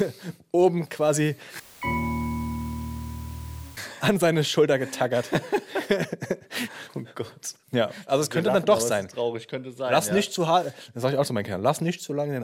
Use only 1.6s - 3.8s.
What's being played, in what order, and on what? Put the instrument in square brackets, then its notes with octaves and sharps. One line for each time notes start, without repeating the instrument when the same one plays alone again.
[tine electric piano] D#2 A#2 C#4 B5 C#7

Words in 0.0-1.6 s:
oben quasi